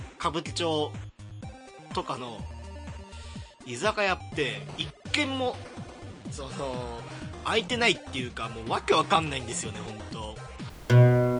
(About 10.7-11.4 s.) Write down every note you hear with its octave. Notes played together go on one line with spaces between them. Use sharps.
B2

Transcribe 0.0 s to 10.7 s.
歌舞伎町とかの居酒屋って一軒もその空いてないっていうかもうわけわかんないんですよね本